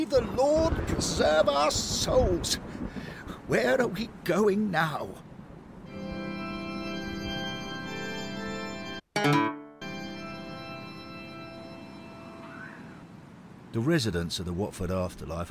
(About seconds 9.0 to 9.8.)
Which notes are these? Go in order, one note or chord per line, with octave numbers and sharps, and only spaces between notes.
G#3
D3
A2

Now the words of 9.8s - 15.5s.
The residents of the Watford afterlife